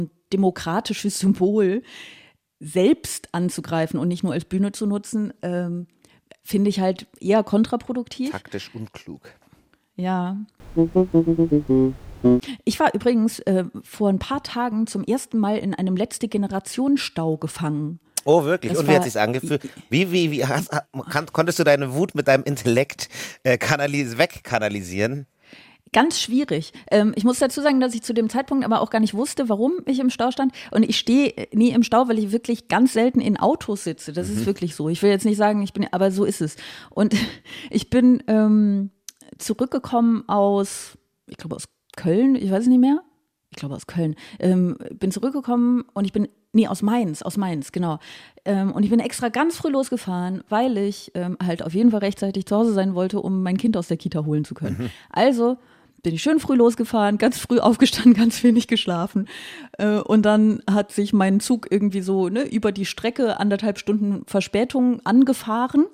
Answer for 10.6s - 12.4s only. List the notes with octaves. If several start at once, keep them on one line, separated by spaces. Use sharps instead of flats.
E3
F#3
E3
E3
E3
D3
C3
B2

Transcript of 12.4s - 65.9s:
ich war übrigens äh, vor ein paar Tagen zum ersten Mal in einem letzte Generation Stau gefangen. Oh, wirklich? Das Und wie hat sich's angefühlt? Wie, wie, wie hast, kann, konntest du deine Wut mit deinem Intellekt äh, kanalis wegkanalisieren? Ganz schwierig. Ähm, ich muss dazu sagen, dass ich zu dem Zeitpunkt aber auch gar nicht wusste, warum ich im Stau stand. Und ich stehe nie im Stau, weil ich wirklich ganz selten in Autos sitze. Das mhm. ist wirklich so. Ich will jetzt nicht sagen, ich bin, aber so ist es. Und ich bin ähm, zurückgekommen aus ich glaube aus Köln, ich weiß es nicht mehr. Ich glaube aus Köln. Ähm, bin zurückgekommen und ich bin, nee, aus Mainz, aus Mainz, genau. Ähm, und ich bin extra ganz früh losgefahren, weil ich ähm, halt auf jeden Fall rechtzeitig zu Hause sein wollte, um mein Kind aus der Kita holen zu können. Mhm. Also bin ich schön früh losgefahren, ganz früh aufgestanden, ganz wenig geschlafen. Äh, und dann hat sich mein Zug irgendwie so ne, über die Strecke anderthalb Stunden Verspätung angefahren.